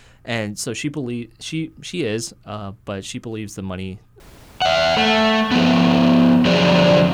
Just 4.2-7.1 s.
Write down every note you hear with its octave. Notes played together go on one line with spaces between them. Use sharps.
E5 F#5
A3
F3 B3
D3 F3 F#3 C4 G#4 D5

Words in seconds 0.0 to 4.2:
and so she believe she she is, uh, but she believes the money